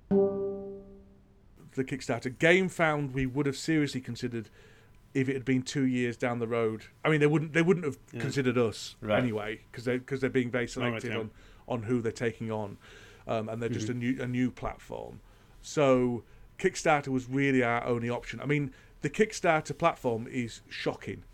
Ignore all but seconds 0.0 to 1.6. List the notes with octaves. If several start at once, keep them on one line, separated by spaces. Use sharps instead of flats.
G3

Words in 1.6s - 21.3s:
The Kickstarter Gamefound we would have seriously considered if it had been two years down the road. I mean, they wouldn't. They wouldn't have Yeah. considered us Right. anyway because they because they're being very selective on on who they're taking on, um, and they're just a new a new platform. So Kickstarter was really our only option. I mean, the Kickstarter platform is shocking.